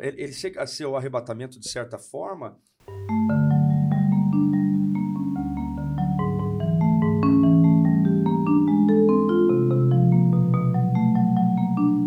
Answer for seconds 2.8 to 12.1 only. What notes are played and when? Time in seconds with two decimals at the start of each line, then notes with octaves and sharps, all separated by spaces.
2.88 G2
3.09 A3
3.30 D3
3.51 F#3
3.70 G3
3.92 G3
4.12 A#3
4.33 D4
4.53 G3
4.74 G3
4.95 A#3
5.16 C#4
5.36 D2
5.57 A#3
5.78 D3
5.98 F#3
6.19 G#2
6.39 G#2
6.60 E3
6.81 A3
7.02 G#2
7.23 C#4
7.43 E3
7.64 A3
7.85 G3
8.05 G4
8.26 A#3
8.47 D4
8.68 G#3
8.89 A4
9.09 C4
9.29 F4
9.49 C3
9.71 C3
9.91 F3
10.12 A#3
10.33 B2
10.54 B2
10.74 F#3
10.95 A3
11.15 F#3
11.36 F#3
11.57 A#3
11.77 D4